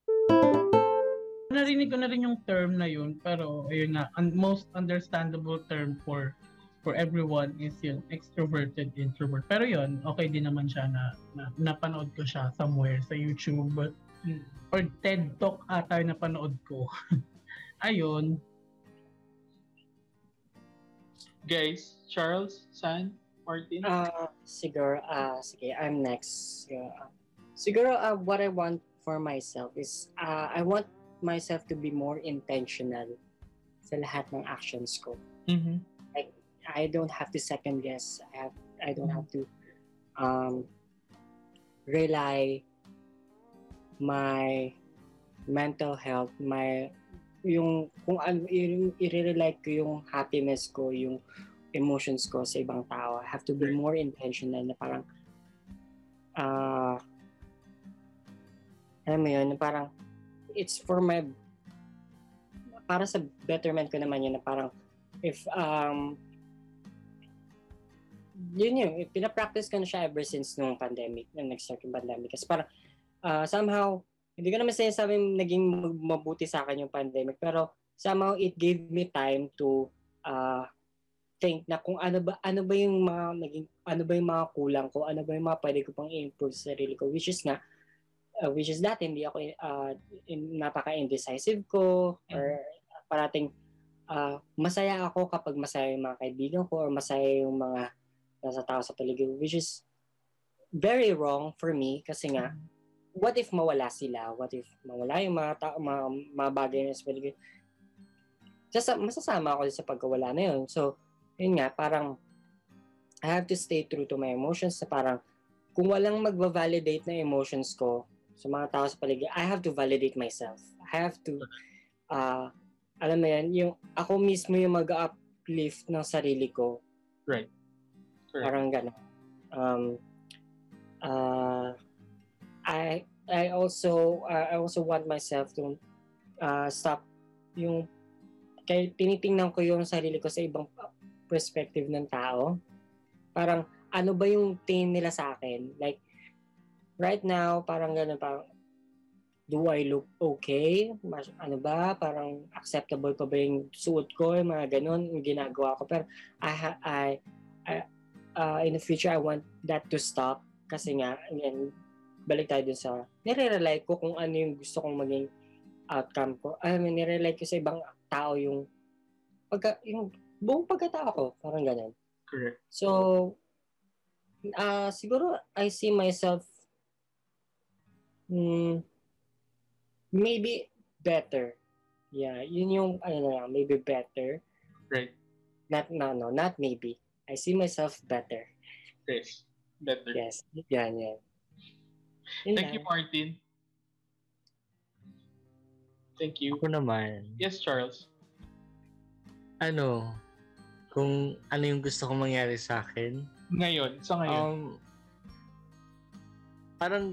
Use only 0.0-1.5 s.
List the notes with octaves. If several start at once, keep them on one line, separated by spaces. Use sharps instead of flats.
A4
E4 C5
D4
E4 G4
A4 C5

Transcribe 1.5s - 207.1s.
narinig ko na rin yung term na yun, pero ayun na, ang most understandable term for for everyone is yun, extroverted, introvert. Pero yun, okay din naman siya na, na napanood ko siya somewhere sa YouTube or TED Talk ata yung napanood ko. ayun, guys Charles San Martin Ah, siguro, ah, sige, I'm next. Siguro, ah, siguro ah, what I want for myself is, ah, I want myself to be more intentional sa lahat ng actions ko. Mhm. I don't have to second guess. I have, I don't have to um, rely my mental health, my yung kung ano i-rely ko yung happiness ko, yung emotions ko sa ibang tao. I have to be more intentional na parang ah alam mo yun, na parang it's for my para sa betterment ko naman yun na parang if um yun yun, pinapractice ko na siya ever since nung pandemic, nung nag-start yung pandemic. Kasi parang, ah, somehow, hindi ko naman sinasabing naging mabuti sa akin yung pandemic, pero somehow it gave me time to ah, think na kung ano ba ano ba yung mga naging ano ba yung mga kulang ko, ano ba yung mga pwede ko pang i-improve sa sarili ko, which is nga uh, which is that hindi ako uh, in, napaka-indecisive ko or parating ah, masaya ako kapag masaya yung mga kaibigan ko or masaya yung mga nasa tao sa paligid which is very wrong for me kasi nga what if mawala sila? What if mawala yung mga tao, mga, mga bagay na sa paligid? Sasa, masasama ako sa pagkawala na yun. So, yun nga, parang I have to stay true to my emotions na parang kung walang magva-validate na emotions ko sa mga tao sa paligid, I have to validate myself. I have to, uh, alam mo yan, yung ako mismo yung mag-uplift ng sarili ko. Right. Correct. Parang gano'n. Um, uh, I I also uh, I also want myself to uh, stop yung kaya tinitingnan ko yung sarili ko sa ibang perspective ng tao. Parang ano ba yung tingin nila sa akin? Like right now parang ganun parang do I look okay? Mas, ano ba? Parang acceptable pa ba yung suot ko? Yung mga ganun, yung ginagawa ko. Pero I, ha- I, I uh, in the future, I want that to stop. Kasi nga, again, balik tayo dun sa, nire-rely ko kung ano yung gusto kong maging outcome ko. I mean, nire-rely ko sa ibang tao yung, pagka, yung buong pagkatao ko. Parang ganun. Correct. So, uh, siguro I see myself hmm, maybe better. Yeah, yun yung ano na lang, maybe better. Right. Not no no, not maybe. I see myself better. Yes. Better. Yes. Yan, yan. Yun Thank lang. you, Martin. Thank you. Ako naman, Yes, Charles. ano, kung ano yung gusto kong mangyari sa akin, Ngayon, sa ngayon. um, parang